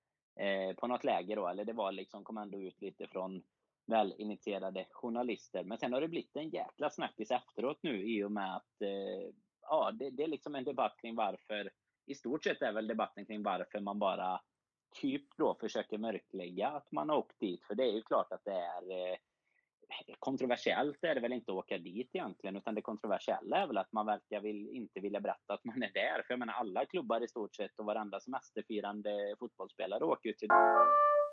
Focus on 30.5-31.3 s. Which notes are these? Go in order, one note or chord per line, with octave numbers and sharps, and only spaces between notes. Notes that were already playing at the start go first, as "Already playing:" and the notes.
Already playing: A3 C#4 F4
D5